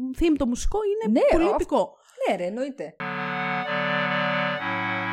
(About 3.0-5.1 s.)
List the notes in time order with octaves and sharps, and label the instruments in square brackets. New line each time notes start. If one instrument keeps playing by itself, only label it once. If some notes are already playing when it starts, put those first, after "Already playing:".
Already playing: [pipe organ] D3 F#3 B3
F#5
D3 F#3 B3 D5
D5
A2 F#3 C#4 E4 F#5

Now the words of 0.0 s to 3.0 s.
theme, το μουσικό είναι Ναι, πολύ αυτό- επικό. Ναι, ρε, εννοείται.